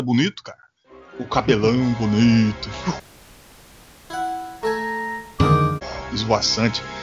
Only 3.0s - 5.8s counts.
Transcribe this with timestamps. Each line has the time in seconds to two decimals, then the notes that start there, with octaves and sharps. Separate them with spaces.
4.10 E4 F#5
4.63 A3 A4 G#5 A#5
5.40 F2 D3 D#3 G#3 A#3 D#4 D6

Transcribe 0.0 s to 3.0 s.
bonito, cara. O cabelão bonito,